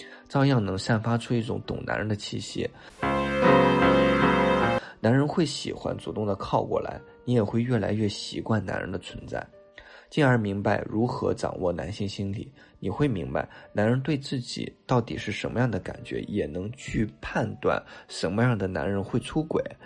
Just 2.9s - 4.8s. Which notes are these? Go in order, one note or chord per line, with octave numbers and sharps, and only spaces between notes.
C#2 C5
C#3 F#3 B3
C#2
C#3 F#3 B3
A#2